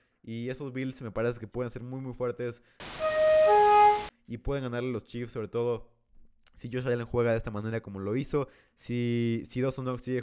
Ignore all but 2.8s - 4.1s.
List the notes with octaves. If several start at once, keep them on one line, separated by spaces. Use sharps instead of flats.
D#5
G#4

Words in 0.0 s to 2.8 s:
Y esos Bills me parece que pueden ser muy muy fuertes